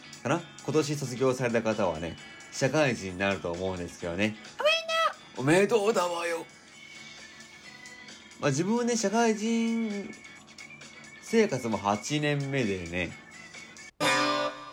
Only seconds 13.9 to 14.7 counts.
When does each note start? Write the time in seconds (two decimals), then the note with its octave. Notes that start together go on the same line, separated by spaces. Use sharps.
14.00 C3 B3 D4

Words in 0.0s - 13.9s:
かな？今年卒業された方はね、社会人になると思うんですけどね。おめでとうだわよ。まあ自分はね、社会人 生活も8年目でね、